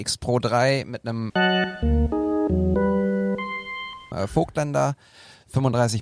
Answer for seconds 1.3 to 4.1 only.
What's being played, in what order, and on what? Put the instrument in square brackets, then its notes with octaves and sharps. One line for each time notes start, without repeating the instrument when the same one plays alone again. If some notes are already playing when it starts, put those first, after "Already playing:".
[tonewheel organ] F#3 D#5 F#5 A5 F#6
D2 A#3
D#4 G#4
E2 F#3
G3 B4
C6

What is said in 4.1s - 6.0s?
äh, Vogtländer, 35